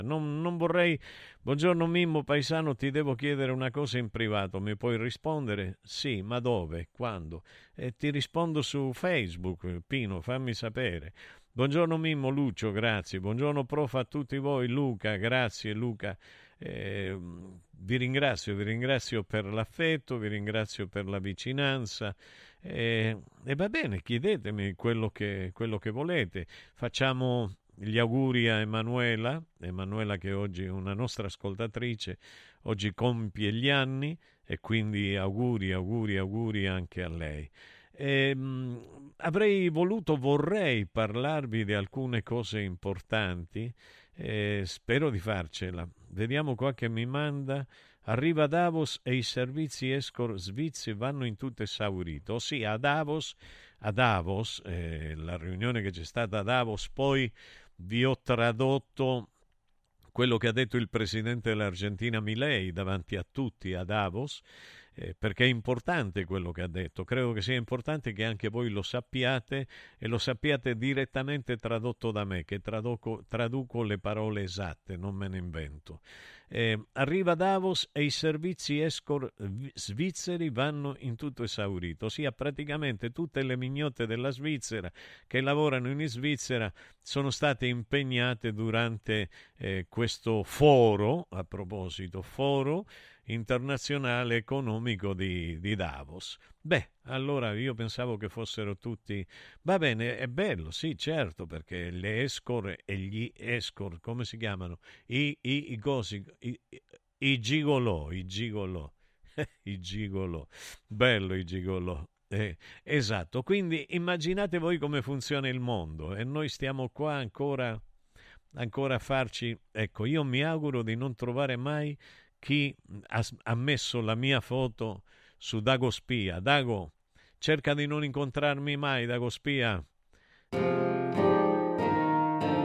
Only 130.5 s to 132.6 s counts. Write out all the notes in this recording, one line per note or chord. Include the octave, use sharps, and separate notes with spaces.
C3 F3 G#3
F3 G#3 D#4 G4 D5
D#3 A#3 D#4 A#4
D3 F3 A#3 D#4